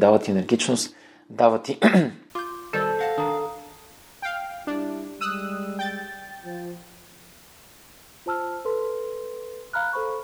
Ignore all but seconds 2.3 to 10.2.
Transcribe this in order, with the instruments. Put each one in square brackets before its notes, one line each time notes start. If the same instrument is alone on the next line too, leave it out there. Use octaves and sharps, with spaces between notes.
[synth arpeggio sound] F4 G6 [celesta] D6
[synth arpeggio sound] B2 D#3 G3 [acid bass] A4 [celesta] C5 G6 E7
[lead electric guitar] F5 [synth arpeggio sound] F#5 A5 [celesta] A#6
[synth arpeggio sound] D#3 D4 [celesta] A#5 D#6
[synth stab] F5 G5
[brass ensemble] G3 E4 G4 [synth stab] D4
[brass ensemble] G3 G#3 [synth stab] D#6 E6 F#6
[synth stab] G5 G6 A6
[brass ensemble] F3
[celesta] F4 C5 A5 E6 F6
A4 B4 C6
F5 A#5 B5 F6 F#6
A4 C5 B5 C#6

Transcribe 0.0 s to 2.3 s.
Дава ти енергичност, дава ти